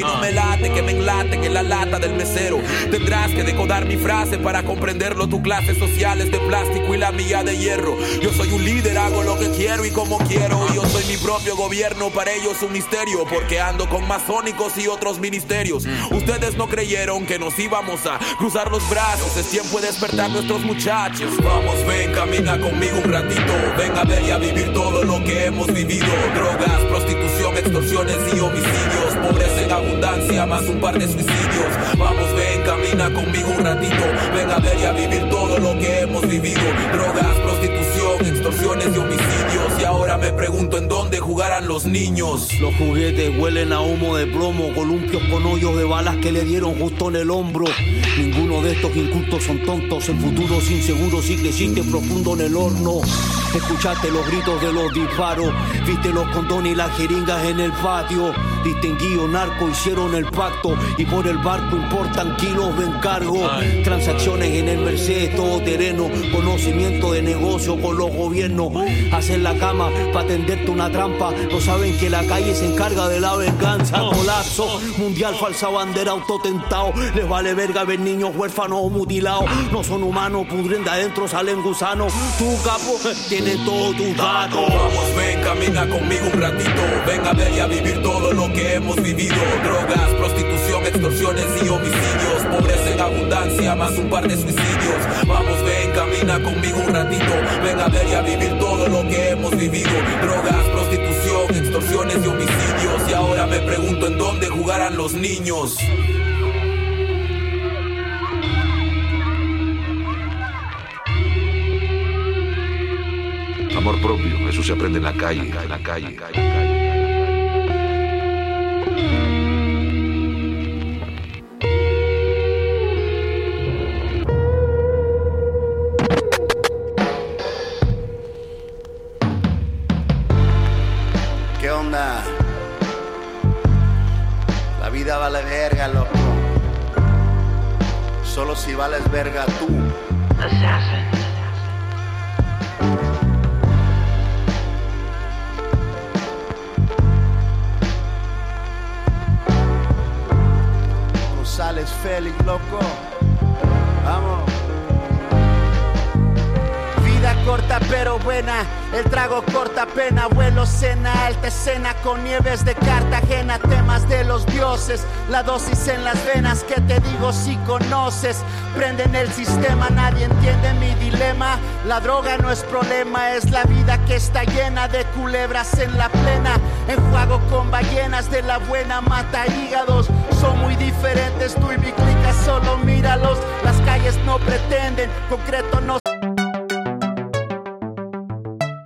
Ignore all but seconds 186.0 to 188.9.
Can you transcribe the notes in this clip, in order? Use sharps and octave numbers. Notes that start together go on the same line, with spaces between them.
G3 E5
G3
G3 F#5
G3
G3 F#5
B2
G3 E5
B2
A2 C#5
G3
G3
A2
G3
G3
A2
A2
D3 E5